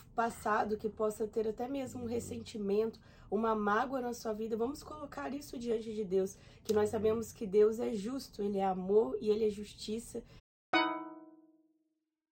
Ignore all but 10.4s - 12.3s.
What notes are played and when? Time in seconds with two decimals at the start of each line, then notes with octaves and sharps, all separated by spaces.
10.73 D#4 E4 F#5 D#6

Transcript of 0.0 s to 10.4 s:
passado que possa ter até mesmo um ressentimento, uma mágoa na sua vida, vamos colocar isso diante de Deus, que nós sabemos que Deus é justo, ele é amor e ele é justiça.